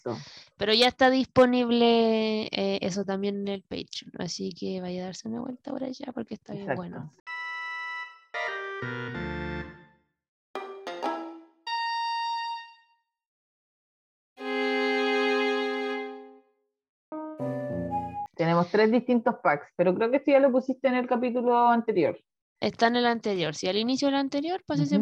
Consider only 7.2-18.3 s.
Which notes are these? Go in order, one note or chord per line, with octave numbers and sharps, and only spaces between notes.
B5 E6
A#4 D5 D#5 F5 A#5 B5
G4
B2 A#4
D2 F3 A5
G4
F3
E4 G#5 A#5
A#5
C4 G#4
D#4
C3 B3 D5
F2 A#2
G#5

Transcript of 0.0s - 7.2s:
eso. Pero ya está disponible eh, eso también en el Patreon, así que vaya a darse una vuelta por allá porque está bien bueno.